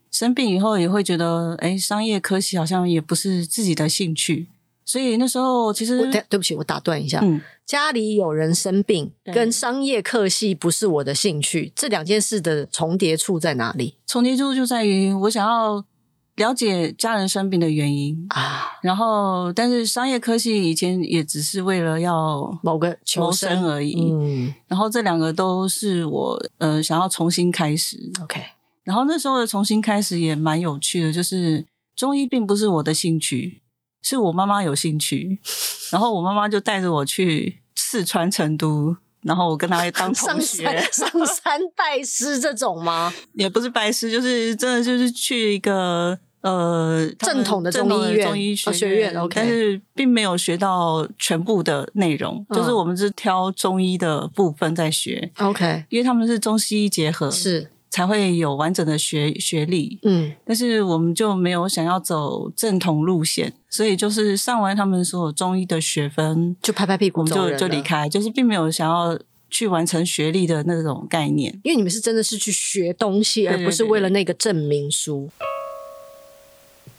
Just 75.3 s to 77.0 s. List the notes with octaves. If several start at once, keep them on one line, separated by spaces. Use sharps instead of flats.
C#5 D#5 E5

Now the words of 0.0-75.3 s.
生病以后也会觉得，哎，商业科系好像也不是自己的兴趣，所以那时候其实，对，对不起，我打断一下，嗯，家里有人生病，跟商业科系不是我的兴趣，这两件事的重叠处在哪里？重叠处就在于我想要 了解家人生病的原因啊，然后，但是商业科系以前也只是为了要某个求生而已，嗯，然后这两个都是我呃想要重新开始，OK。然后那时候的重新开始也蛮有趣的，就是中医并不是我的兴趣，是我妈妈有兴趣。然后我妈妈就带着我去四川成都，然后我跟她 当同学，上山，上山拜师这种吗？也不是拜师，就是真的就是去一个呃正统的中医院、中医学院，哦、学院 okay、但是并没有学到全部的内容，嗯、就是我们是挑中医的部分在学。OK，因为他们是中西医结合，是。才会有完整的学学历，嗯，但是我们就没有想要走正统路线，所以就是上完他们所有中医的学分，就拍拍屁股就就离开，就是并没有想要去完成学历的那种概念，因为你们是真的是去学东西，而不是为了那个证明书。